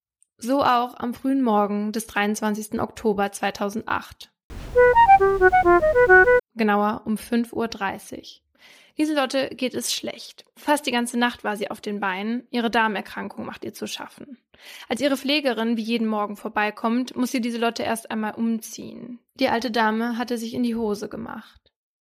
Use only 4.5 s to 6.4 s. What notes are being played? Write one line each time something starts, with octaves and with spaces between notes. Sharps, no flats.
B4
A#5
G5
G4
F#4
F#5
F4
D#5
B4
F#4
B4